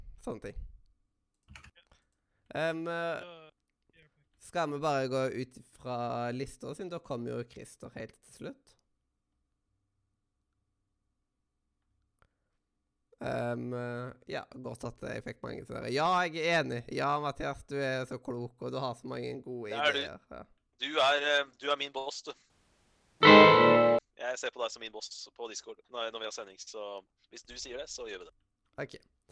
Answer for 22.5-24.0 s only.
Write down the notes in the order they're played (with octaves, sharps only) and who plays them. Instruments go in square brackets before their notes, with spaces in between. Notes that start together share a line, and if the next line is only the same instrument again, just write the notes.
[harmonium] G#2 D#3 [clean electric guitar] A4 B4 C5
[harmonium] A#2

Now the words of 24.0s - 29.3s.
Jeg ser på deg som min boss på Discord når, når vi har sending, så hvis du sier det, så gjør vi det. OK.